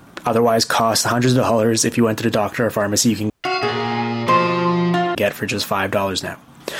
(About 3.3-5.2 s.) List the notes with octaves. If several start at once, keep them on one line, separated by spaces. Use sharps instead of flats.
F#4 F5
A#2 G#4
B2 F3 C5
F4